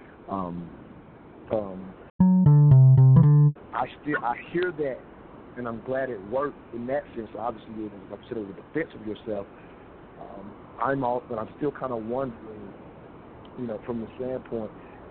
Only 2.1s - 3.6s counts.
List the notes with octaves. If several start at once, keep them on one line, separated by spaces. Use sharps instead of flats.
F#3
D3
C3
C3
E3
D3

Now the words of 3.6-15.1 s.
I still I hear that, and I'm glad it worked in that sense. Obviously, it was, like I said, it was a defense of yourself. Um, I'm all, but I'm still kind of wondering, you know, from the standpoint,